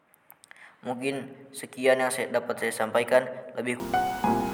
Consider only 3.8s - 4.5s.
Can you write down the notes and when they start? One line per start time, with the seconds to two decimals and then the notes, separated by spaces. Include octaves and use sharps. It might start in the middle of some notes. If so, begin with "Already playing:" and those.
Already playing: C2 A#2
3.94 F#5
4.24 C2 A#2 G#5